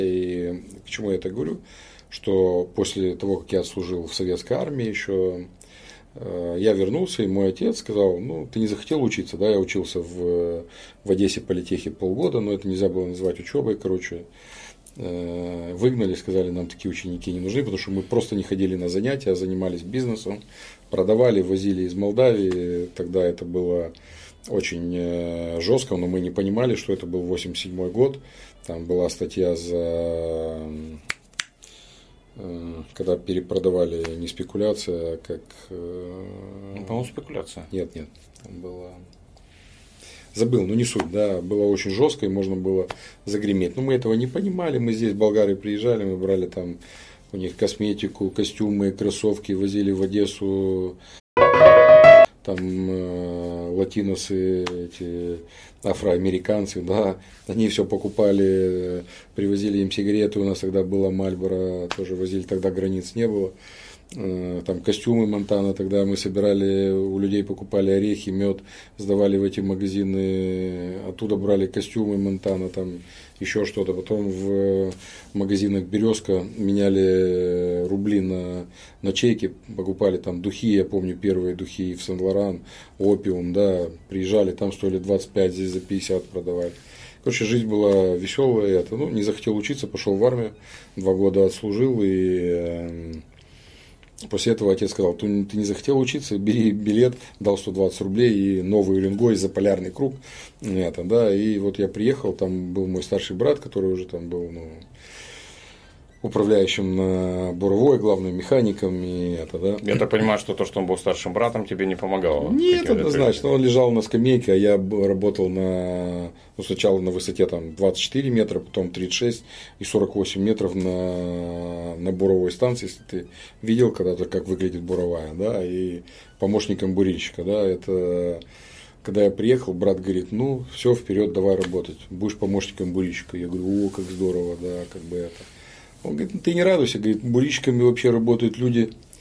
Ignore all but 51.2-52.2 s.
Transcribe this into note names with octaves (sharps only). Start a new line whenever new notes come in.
B4
C#5
B4
D#5
C#5
B4
D#5
E5